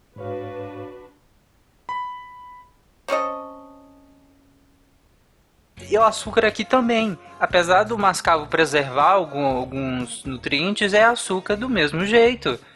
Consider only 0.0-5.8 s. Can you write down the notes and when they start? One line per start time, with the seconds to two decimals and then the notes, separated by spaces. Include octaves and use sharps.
0.16 G#2 D4 F#4 B4 C#5 F5
1.89 B5
3.08 C4 C#4 A4 D#5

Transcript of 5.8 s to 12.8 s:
E o açúcar aqui também. Apesar do mascavo preservar algum- alguns nutrientes, é açúcar do mesmo jeito.